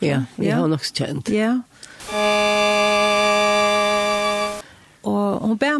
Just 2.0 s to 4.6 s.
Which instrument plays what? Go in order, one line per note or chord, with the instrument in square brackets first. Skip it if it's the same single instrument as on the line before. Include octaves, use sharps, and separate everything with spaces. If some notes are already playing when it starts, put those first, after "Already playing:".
[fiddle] G#3 D6